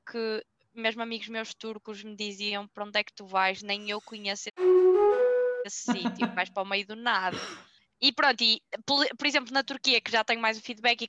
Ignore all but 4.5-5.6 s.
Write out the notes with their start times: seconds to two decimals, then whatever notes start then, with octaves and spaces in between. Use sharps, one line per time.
4.58 F#4
4.75 F#4
4.93 G#4
5.10 B4